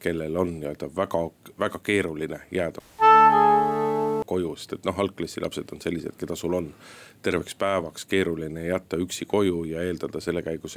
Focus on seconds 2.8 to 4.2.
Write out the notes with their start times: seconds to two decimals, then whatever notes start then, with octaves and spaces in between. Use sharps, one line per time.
3.00 D3 A3 A4 A5
3.30 G#4 G#5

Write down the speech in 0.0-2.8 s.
kellel on nii-öelda väga, väga keeruline jääda